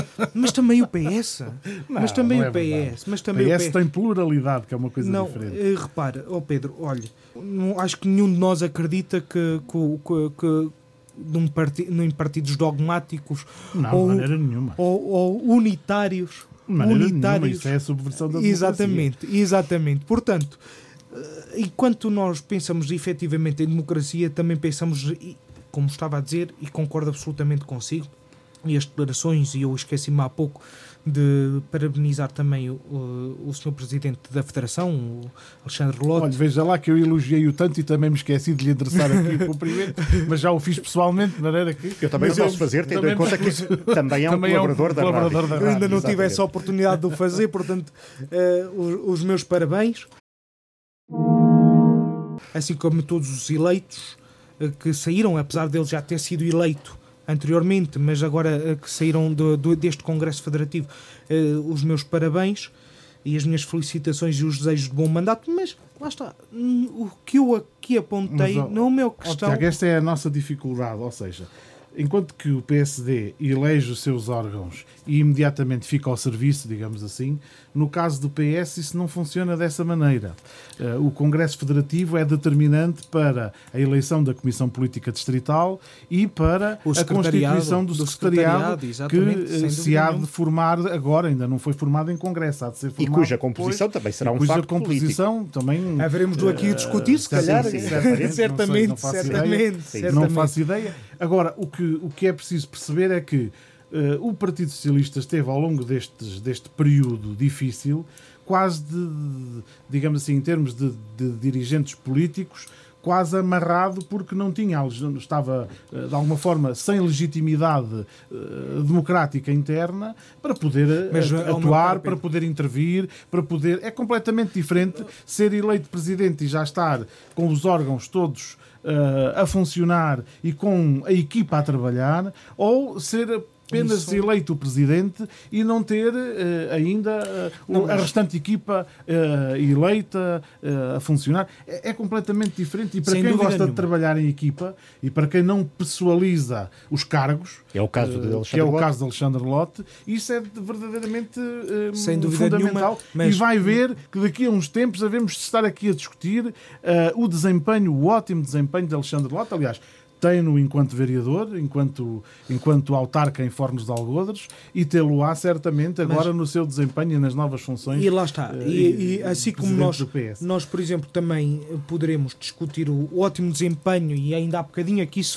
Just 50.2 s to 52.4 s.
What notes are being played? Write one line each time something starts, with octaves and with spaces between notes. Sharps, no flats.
D#3 E3 G#3 A#3